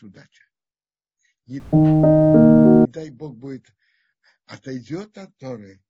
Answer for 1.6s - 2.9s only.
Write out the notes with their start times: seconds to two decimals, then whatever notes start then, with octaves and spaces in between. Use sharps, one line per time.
1.73 D#3
2.03 D#4
2.34 A#3
2.65 F#4